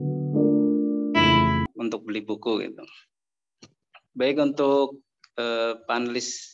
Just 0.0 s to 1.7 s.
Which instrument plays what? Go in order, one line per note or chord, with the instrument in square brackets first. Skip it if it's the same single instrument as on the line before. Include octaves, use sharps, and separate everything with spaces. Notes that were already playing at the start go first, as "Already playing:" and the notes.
Already playing: [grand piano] D3 F#3 B3
A3 D4 F4 A#4 D5
[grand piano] F2 C#3 E3 A3 [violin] E4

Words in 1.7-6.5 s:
untuk beli buku gitu. Baik untuk eh, panelis